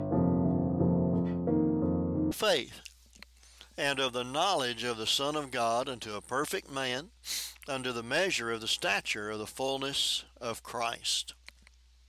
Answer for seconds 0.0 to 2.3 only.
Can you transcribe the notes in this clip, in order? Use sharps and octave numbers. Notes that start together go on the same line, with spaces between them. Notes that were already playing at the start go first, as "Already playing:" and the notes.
Already playing: G1
F2 C3 F3 A#3
G1
F2 C3 F3 A#3
F2
D#3 A#3
F2
D#3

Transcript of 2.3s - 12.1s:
faith and of the knowledge of the Son of God unto a perfect man, unto the measure of the stature of the fullness of Christ.